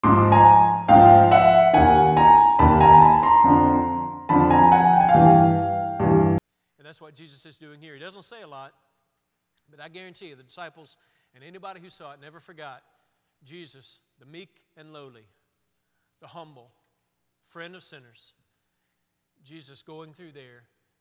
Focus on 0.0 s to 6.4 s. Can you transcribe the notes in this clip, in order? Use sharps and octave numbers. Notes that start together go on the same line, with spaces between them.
G#2 F3 C6 D6
G#5 A#5
G#2 F3 F5 G5
E5 F#5
D#2 D#3 F#5 G#5
G#5 A#5
D#2 D#3 A5 B5
G#5 A#5
A5 B5
A#5 C6
F2 D3 F3
F2 D3 F3 A5 B5
G#5 A#5
F#5 G#5
G5
G#5
F5 G5
G2 E3
G2 E3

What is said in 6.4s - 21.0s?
And that's what Jesus is doing here. He doesn't say a lot, but I guarantee you, the disciples and anybody who saw it never forgot Jesus, the meek and lowly, the humble, friend of sinners. Jesus going through there